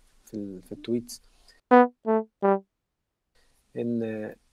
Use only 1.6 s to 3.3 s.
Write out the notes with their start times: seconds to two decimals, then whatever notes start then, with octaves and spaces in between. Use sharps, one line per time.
1.71 B3
2.07 A3
2.43 G3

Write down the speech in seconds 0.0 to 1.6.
في. في التويت